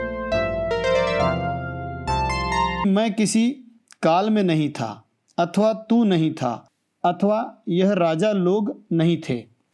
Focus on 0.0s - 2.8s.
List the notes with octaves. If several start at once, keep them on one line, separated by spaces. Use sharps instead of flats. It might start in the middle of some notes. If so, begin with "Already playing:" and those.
Already playing: A#1 A#2 A3 C5
A1 G2 F3 E5
A#4
C5
D5
E5
E2 C3 F3 F5
C2 C3 F3 A5
C6
A#5